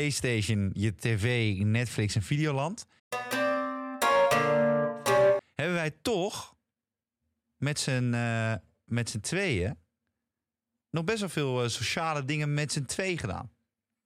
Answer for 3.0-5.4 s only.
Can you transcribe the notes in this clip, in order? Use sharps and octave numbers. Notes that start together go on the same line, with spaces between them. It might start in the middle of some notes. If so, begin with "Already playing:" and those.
B3
C4 D5
C#4 F4 A#4 C#5
D3 A#3
C3 G3 C#4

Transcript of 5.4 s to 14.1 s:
hebben wij toch met z'n eh, met z'n tweeën... nog best wel veel eh, sociale dingen met z'n twee gedaan.